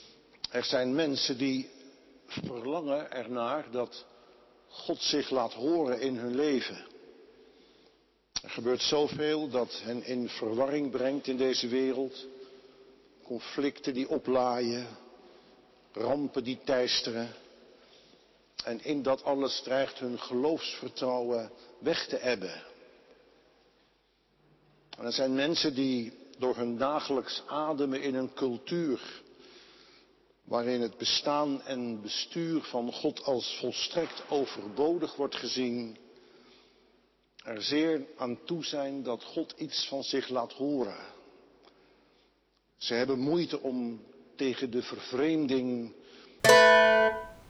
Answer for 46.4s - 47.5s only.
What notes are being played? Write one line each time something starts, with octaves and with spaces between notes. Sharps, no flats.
A3 B4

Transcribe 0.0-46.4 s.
er zijn mensen die verlangen ernaar dat God zich laat horen in hun leven. Er gebeurt zoveel dat hen in verwarring brengt in deze wereld. Conflicten die oplaaien, rampen die teisteren. En in dat alles dreigt hun geloofsvertrouwen weg te ebben. En er zijn mensen die door hun dagelijks ademen in een cultuur waarin het bestaan en bestuur van God als volstrekt overbodig wordt gezien, er zeer aan toe zijn dat God iets van zich laat horen. Ze hebben moeite om tegen de vervreemding